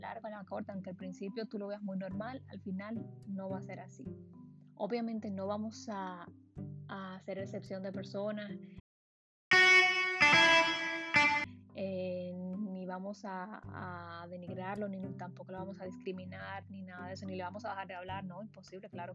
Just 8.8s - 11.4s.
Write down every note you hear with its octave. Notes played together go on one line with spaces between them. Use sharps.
F#4
D4
E4
D4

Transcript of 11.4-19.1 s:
eh, ni vamos a, denigrarlo, ni tampoco lo vamos a discriminar, ni nada de eso, ni le vamos a dejar de hablar, no, imposible, claro